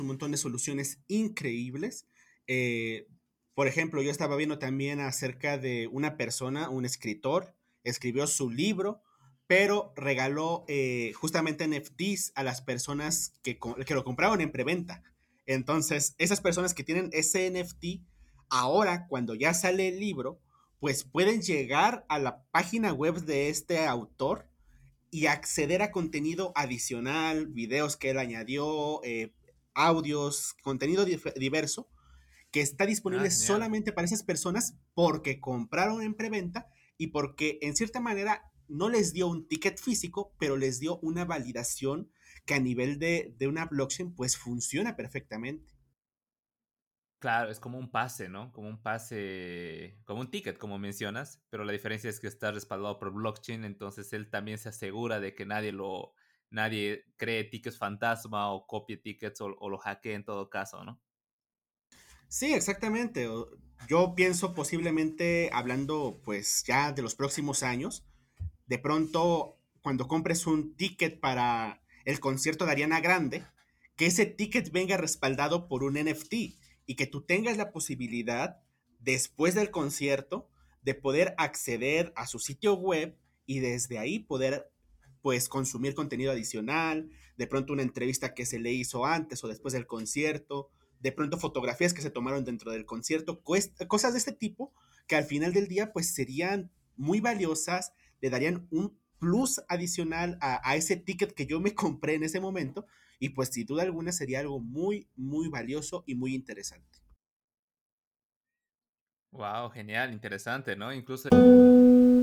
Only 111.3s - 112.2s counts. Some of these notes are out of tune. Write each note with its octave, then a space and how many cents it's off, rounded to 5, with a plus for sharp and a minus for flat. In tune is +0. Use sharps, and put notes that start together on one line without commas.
B3 +10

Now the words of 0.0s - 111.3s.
un montón de soluciones increíbles. Eh, por ejemplo, yo estaba viendo también acerca de una persona, un escritor, escribió su libro, pero regaló eh, justamente NFTs a las personas que, que lo compraron en preventa. Entonces, esas personas que tienen ese NFT, ahora cuando ya sale el libro, pues pueden llegar a la página web de este autor y acceder a contenido adicional, videos que él añadió, eh, audios, contenido diverso, que está disponible ah, solamente para esas personas porque compraron en preventa y porque en cierta manera no les dio un ticket físico, pero les dio una validación que a nivel de, de una blockchain pues funciona perfectamente. Claro, es como un pase, ¿no? Como un pase, como un ticket, como mencionas, pero la diferencia es que está respaldado por blockchain, entonces él también se asegura de que nadie lo, nadie cree tickets fantasma o copie tickets o, lo hackee en todo caso, ¿no? Sí, exactamente. Yo pienso posiblemente, hablando pues ya de los próximos años, de pronto cuando compres un ticket para el concierto de Ariana Grande, que ese ticket venga respaldado por un NFT y que tú tengas la posibilidad después del concierto de poder acceder a su sitio web y desde ahí poder pues consumir contenido adicional, de pronto una entrevista que se le hizo antes o después del concierto, de pronto fotografías que se tomaron dentro del concierto, cosas de este tipo que al final del día pues serían muy valiosas, le darían un plus adicional a, ese ticket que yo me compré en ese momento y pues sin duda alguna sería algo muy, muy valioso y muy interesante. Wow, genial, interesante, ¿no? Incluso